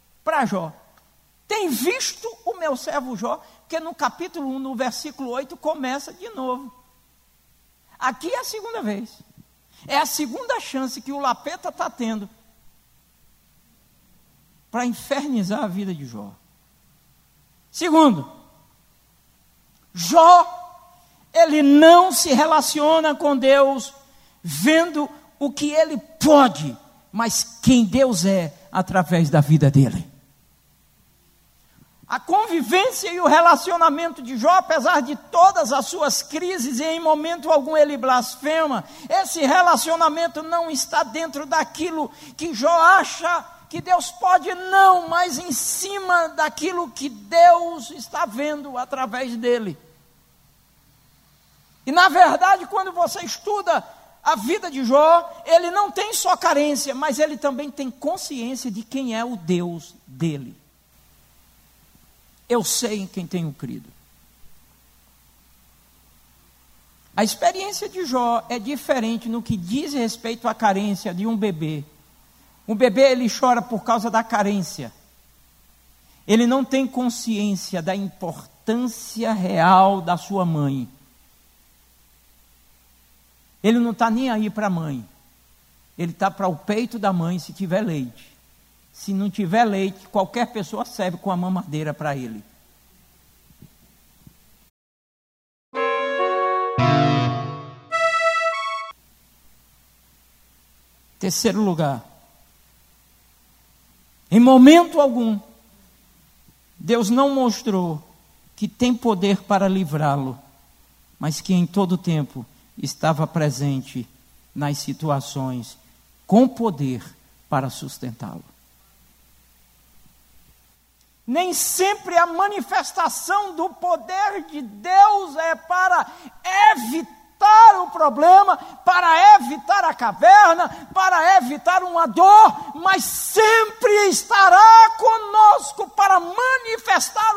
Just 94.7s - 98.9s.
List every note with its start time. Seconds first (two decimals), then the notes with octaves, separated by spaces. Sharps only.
95.75 C4 A#4 C#5
96.20 F#4
96.79 B2 D3 F4 E5
97.92 E5
98.53 C#6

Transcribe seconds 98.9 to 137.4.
Terceiro lugar. Em momento algum, Deus não mostrou que tem poder para livrá-lo, mas que em todo tempo estava presente nas situações com poder para sustentá-lo. Nem sempre a manifestação do poder de Deus é para evitar o problema, para evitar a caverna, para evitar uma dor, mas sempre estará conosco para manifestar